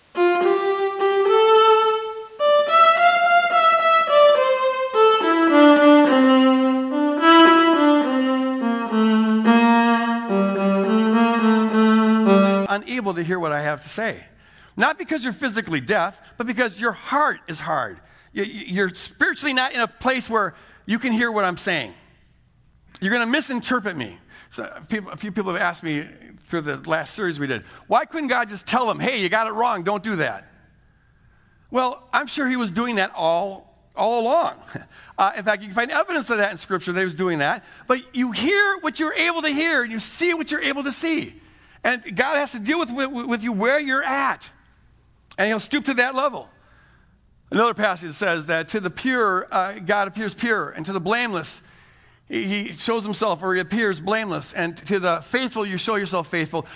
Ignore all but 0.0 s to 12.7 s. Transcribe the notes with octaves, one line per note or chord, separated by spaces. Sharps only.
F4
G4
G4
A4
D5
E5
F5
F5
E5
E5
D5
C5
A4
E4
D4
D4
C4
D4
E4
E4
D4
C4
A#3
A3
A#3
G3
G3
A3
A#3
A3
A3
G3